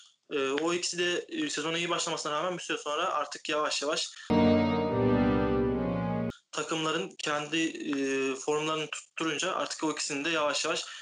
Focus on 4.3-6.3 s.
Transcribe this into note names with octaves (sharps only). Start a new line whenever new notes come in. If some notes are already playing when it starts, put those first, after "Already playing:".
Already playing: F#2 D3 F#3 A#3 D#4
C2 A#2 G3 B3 D4
A#2 F3 G#3 C#4